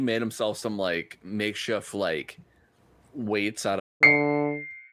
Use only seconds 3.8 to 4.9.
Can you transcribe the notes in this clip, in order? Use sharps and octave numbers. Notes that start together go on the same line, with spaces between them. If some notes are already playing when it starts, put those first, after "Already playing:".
D3 C7 C#7